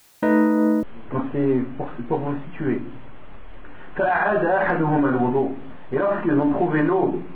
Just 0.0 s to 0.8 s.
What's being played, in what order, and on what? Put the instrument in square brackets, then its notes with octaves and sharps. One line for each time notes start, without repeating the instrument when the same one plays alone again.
[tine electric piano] A3 D#4 B4 D#5